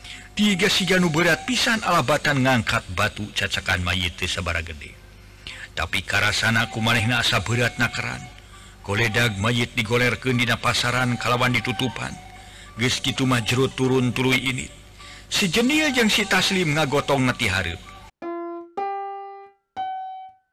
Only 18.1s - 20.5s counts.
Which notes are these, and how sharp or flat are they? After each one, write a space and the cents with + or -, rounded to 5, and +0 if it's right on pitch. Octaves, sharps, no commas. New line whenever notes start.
F4 -40
G4 +15
F#5 +35